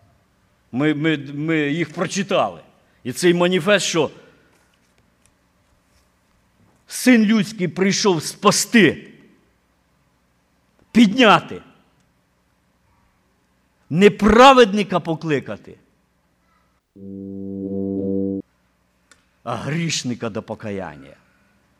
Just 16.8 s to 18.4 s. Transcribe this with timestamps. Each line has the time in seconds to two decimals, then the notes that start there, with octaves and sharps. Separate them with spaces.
16.96 G2
17.64 G2
17.98 G2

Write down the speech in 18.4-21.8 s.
а грішника до покаяння.